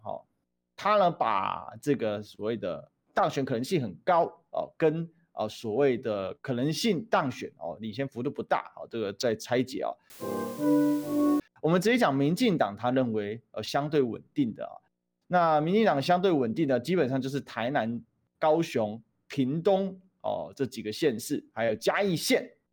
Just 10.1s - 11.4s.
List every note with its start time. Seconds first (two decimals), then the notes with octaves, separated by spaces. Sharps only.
10.20 G2 A#2 E3 G3 G4 C5
10.58 D3 D4 B4
11.02 G1 D4 F#4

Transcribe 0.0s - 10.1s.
哈，他呢把这个所谓的。当选可能性很高哦，跟呃所谓的可能性当选哦，领先幅度不大哦，这个在拆解啊。